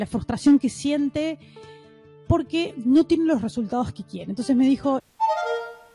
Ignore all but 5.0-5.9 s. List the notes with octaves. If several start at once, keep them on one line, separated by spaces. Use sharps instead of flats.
A5
D#5
F5
A#4